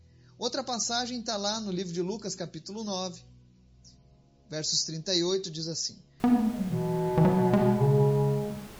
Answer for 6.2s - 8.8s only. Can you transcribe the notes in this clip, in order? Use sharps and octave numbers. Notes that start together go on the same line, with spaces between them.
B3
A3
G#3
F#3
B2 E3
E3
F#3
G#3
C#3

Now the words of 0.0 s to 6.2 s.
Outra passagem está lá no livro de Lucas, capítulo 9, versos 38, diz assim: